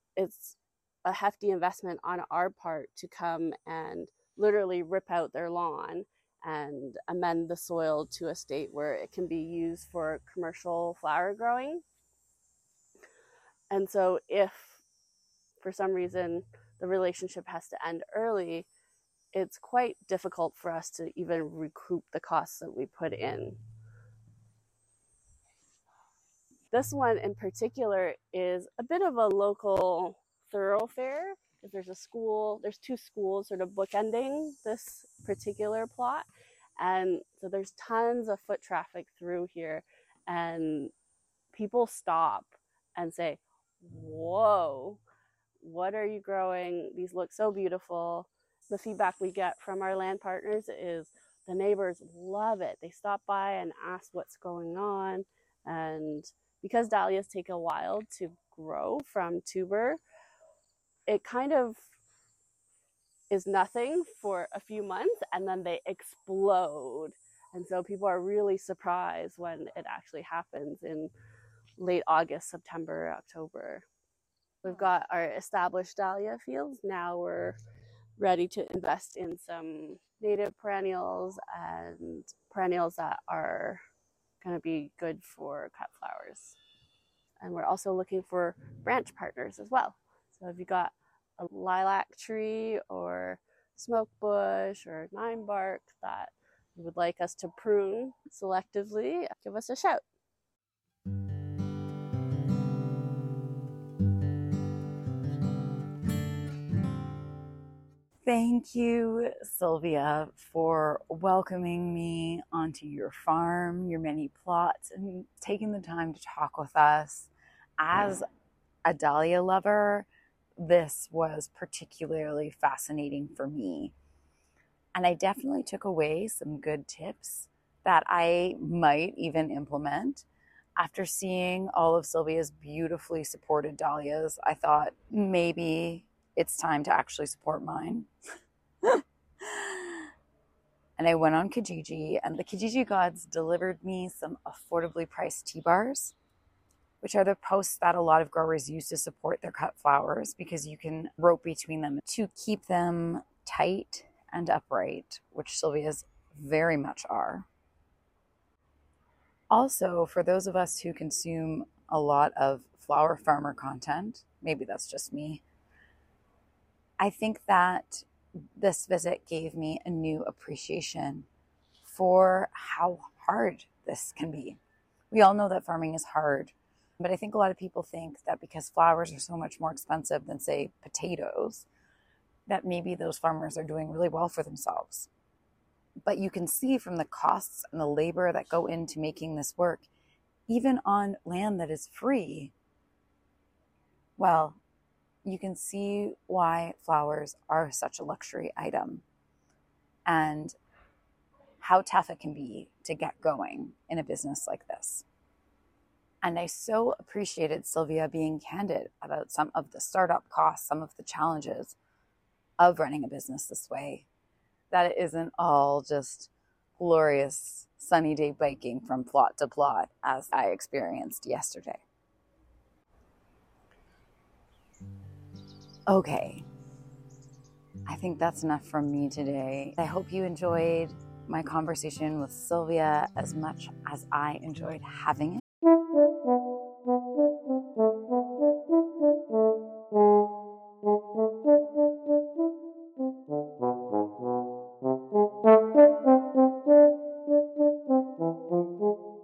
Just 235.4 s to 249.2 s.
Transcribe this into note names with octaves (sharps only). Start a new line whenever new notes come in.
E4
D4
B3
B3
D4
C4
A3
B3
D4
E4
D4
A3
G#3
G#3
A3
D4
D4
D4
E4
C4
D3
B2
G#2
B2
C3
G#3
A3
D4
C4
C4
D4
D4
D4
C4
E3
F3
G#3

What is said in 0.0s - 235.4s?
it's a hefty investment on our part to come and literally rip out their lawn and amend the soil to a state where it can be used for commercial flower growing. And so, if for some reason the relationship has to end early, it's quite difficult for us to even recoup the costs that we put in. This one in particular is a bit of a local thoroughfare there's a school, there's two schools sort of bookending this particular plot. And so there's tons of foot traffic through here, and people stop and say, Whoa, what are you growing? These look so beautiful. The feedback we get from our land partners is the neighbors love it. They stop by and ask what's going on. And because dahlias take a while to grow from tuber, it kind of is nothing for a few months and then they explode. And so people are really surprised when it actually happens in late August, September, October. We've got our established dahlia fields. Now we're ready to invest in some native perennials and perennials that are going to be good for cut flowers. And we're also looking for branch partners as well. So if you got a lilac tree or smoke bush or nine bark that you would like us to prune selectively, give us a shout. Thank you, Sylvia, for welcoming me onto your farm, your many plots, and taking the time to talk with us. As a dahlia lover, this was particularly fascinating for me. And I definitely took away some good tips that I might even implement. After seeing all of Sylvia's beautifully supported dahlias, I thought maybe it's time to actually support mine. and I went on Kijiji, and the Kijiji gods delivered me some affordably priced T-bars, which are the posts that a lot of growers use to support their cut flowers because you can rope between them to keep them tight and upright, which Sylvia's very much are. Also, for those of us who consume a lot of flower farmer content, maybe that's just me, I think that this visit gave me a new appreciation for how hard this can be. We all know that farming is hard, but I think a lot of people think that because flowers are so much more expensive than, say, potatoes, that maybe those farmers are doing really well for themselves. But you can see from the costs and the labor that go into making this work, even on land that is free, well, you can see why flowers are such a luxury item and how tough it can be to get going in a business like this. And I so appreciated Sylvia being candid about some of the startup costs, some of the challenges of running a business this way, that it isn't all just glorious sunny day biking from plot to plot as I experienced yesterday. Okay, I think that's enough from me today. I hope you enjoyed my conversation with Sylvia as much as I enjoyed having